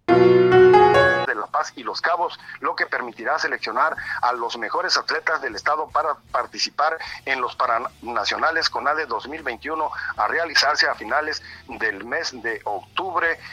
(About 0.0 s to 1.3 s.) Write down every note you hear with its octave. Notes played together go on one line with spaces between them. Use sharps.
B2 F#3 F4
F#4
G#4
C#5